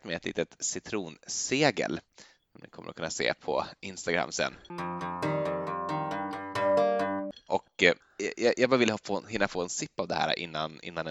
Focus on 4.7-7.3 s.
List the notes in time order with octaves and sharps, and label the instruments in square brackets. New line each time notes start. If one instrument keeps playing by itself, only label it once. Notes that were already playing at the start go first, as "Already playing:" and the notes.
Already playing: [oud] F3
[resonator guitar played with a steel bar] F2
F2
[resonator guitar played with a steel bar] D#3 [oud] G3
[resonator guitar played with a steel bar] F2
F2
D#3
G2
G2
[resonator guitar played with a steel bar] G2 [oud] G3
[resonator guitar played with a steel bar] A#3
G2